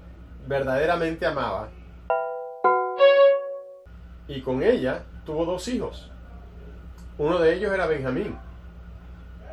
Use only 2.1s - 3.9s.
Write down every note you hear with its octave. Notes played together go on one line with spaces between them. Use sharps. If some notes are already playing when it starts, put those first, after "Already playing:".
Already playing: B4 E5 G5 B5
F#4 B4 F#5
C#5